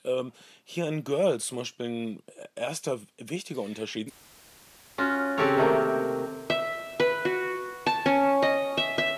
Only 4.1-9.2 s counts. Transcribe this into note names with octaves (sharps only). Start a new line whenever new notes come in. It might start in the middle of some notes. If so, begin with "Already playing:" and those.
C#4 F4 F#4
C#3 C4 F#4 G4 A4 C#5
C3 D#3 A3 A#3
E5
B4
F#4
A5
C#4
D#5
E5
E5